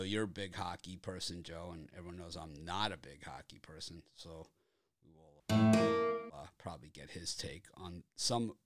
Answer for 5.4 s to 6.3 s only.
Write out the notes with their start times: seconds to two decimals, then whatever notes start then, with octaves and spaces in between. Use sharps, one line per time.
5.49 A2
5.73 A#3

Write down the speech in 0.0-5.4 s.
you're a big hockey person, Joe, and everyone knows I'm not a big hockey person, so we will